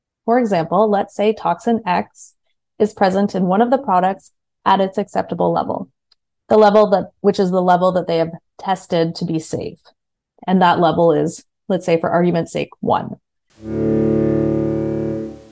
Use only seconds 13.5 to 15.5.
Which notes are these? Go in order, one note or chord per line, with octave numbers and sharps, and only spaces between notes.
D2 A2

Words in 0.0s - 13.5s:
For example, let's say toxin X is present in one of the products at its acceptable level, the level that, which is the level that they have tested to be safe. And that level is, let's say for argument's sake, one.